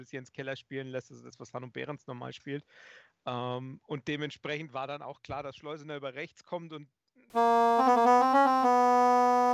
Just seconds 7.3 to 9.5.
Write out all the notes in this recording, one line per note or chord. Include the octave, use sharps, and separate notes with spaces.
A#3
C4
B3
A#3
B3
C4
C#4
C4
B3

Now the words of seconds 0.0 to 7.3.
das Jens Keller spielen lässt. Das ist das, was Hanno Behrens normal spielt. Ähm, und dementsprechend war dann auch klar, dass Schleusener über rechts kommt und